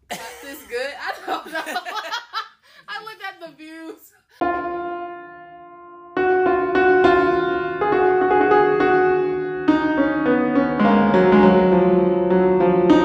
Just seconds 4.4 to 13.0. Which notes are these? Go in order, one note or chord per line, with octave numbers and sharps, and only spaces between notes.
F4
F#4
F4
F#4
F4
G#4
F#4
F#4
G#4
F#4
G#4
F#4
D#4
C#4
B3
C#4
G#3
A#3
F#3
G#3
F#3
F3
F#3
F3
D#4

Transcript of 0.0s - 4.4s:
Clap this good? I don't know. I looked at the views,